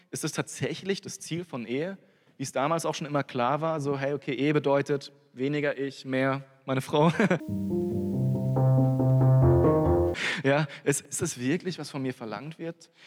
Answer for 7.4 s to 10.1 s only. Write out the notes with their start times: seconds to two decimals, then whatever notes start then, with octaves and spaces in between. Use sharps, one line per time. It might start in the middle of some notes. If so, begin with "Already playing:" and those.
Already playing: D#4
7.48 G2
7.70 F3
7.91 G2
8.13 C3
8.35 C3
8.56 C3
8.77 C4
8.99 C3
9.21 C3
9.42 F2
9.64 D#3
9.85 F2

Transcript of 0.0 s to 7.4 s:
Ist es tatsächlich das Ziel von Ehe? Wie es damals auch schon immer klar war, so, hey, okay, Ehe bedeutet weniger ich, mehr meine Frau.